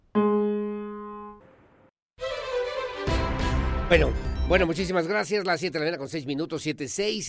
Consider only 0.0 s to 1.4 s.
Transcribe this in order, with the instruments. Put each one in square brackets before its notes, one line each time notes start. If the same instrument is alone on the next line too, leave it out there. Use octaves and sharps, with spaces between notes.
[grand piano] G#3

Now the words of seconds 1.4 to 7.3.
Bueno, bueno, muchísimas gracias. Las 7 de la mañana con 6 minutos, 7, 6.